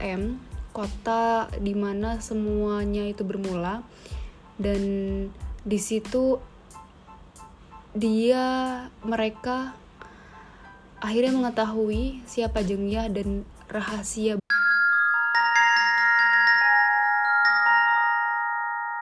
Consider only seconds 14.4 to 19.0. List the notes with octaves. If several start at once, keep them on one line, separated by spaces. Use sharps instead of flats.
F6 G#6
F6
D#6
A#5
A#5 A#6
A#5 G#6 C7
A#5 A#6
F6 A#6
A#5 G#6
A#6
A#5
A#6
G#5
G#5
F6
F6
D#6 A#6
A#5
D#6